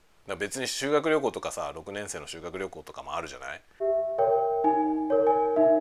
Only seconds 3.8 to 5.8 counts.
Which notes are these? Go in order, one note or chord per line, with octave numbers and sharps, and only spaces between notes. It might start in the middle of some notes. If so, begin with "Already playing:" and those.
Already playing: G4 E5
A#4 C#5 G5
D#4 G#5
A#4 C#5
G#5
D#4 E5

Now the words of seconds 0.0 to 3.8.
だ別に修学旅行とかさ6年生の修学旅行とかもあるじゃない。